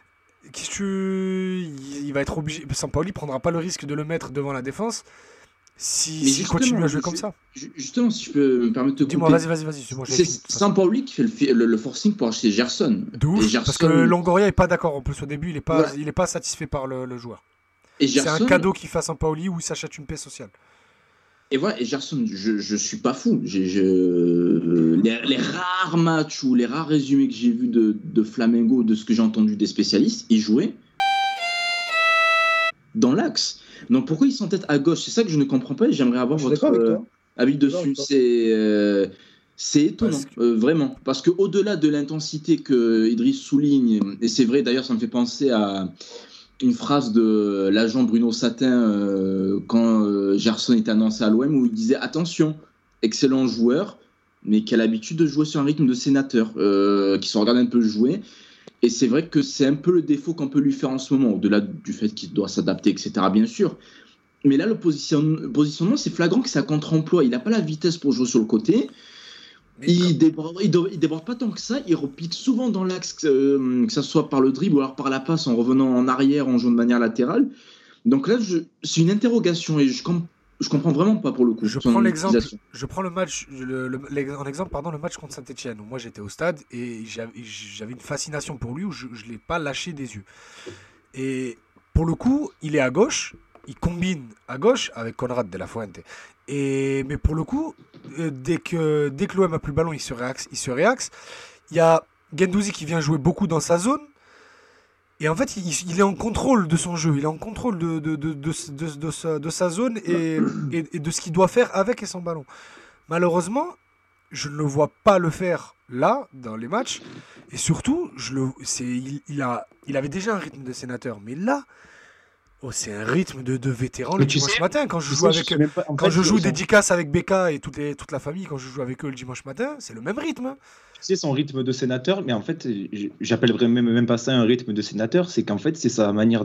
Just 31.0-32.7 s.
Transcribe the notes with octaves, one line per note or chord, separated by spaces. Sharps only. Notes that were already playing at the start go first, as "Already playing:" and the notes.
Already playing: G5
F5
E5